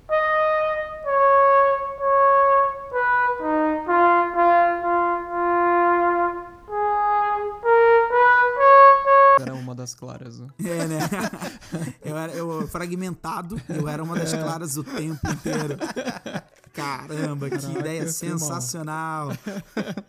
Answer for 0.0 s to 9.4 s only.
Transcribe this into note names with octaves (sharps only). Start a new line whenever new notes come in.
D#5
C#5
C#5
B4
D#4
F4
F4
F4
F4
G#4
A#4
B4
C#5
C#5